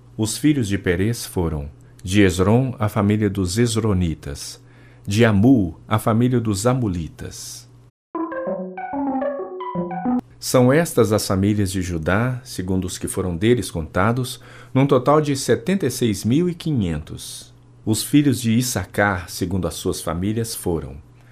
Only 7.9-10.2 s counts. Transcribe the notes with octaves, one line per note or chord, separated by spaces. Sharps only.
E4
C5
F#3
F#5
C#4
C4
C#5
F#4
B5
F3
F#5
B3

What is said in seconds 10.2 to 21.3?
São estas as famílias de Judá, segundo os que foram deles contados, num total de setenta e seis mil e quinhentos. Os filhos de Issacar, segundo as suas famílias, foram